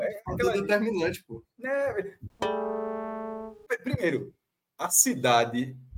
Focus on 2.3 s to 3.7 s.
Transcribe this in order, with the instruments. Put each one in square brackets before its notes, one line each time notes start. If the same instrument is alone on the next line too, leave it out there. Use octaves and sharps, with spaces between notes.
[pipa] G3 [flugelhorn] A3 [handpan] G#4 A4